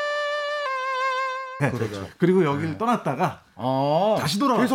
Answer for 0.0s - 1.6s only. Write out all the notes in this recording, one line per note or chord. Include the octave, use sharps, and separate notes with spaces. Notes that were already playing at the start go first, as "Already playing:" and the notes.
Already playing: D5
C5